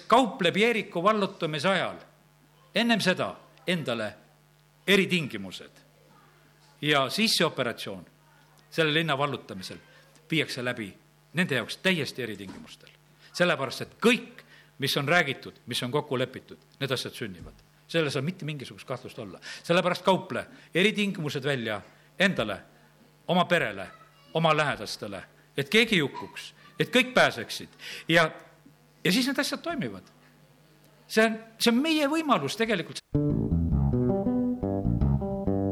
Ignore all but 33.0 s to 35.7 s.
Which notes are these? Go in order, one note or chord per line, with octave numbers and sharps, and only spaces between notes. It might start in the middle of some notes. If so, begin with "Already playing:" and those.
D3
A1
E2
C#2
B2
G3
B3
G2
A#1
C#2
G3
G2